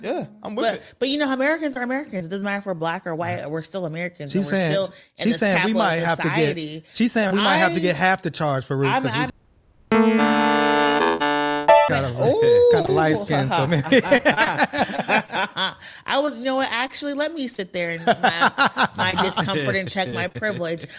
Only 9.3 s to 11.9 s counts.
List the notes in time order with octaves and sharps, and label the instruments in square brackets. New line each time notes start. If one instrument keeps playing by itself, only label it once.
[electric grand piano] A3 A#3
[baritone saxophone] D3
E2
D3
[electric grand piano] D5 E5 A5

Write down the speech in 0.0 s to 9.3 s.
Yeah, yeah, I'm with But it. but you know, Americans are Americans. It doesn't matter if we're black or white. We're still Americans. She's we're saying still in she's saying we might have to get. She's saying we might have to get half the charge for Ruth because we I'm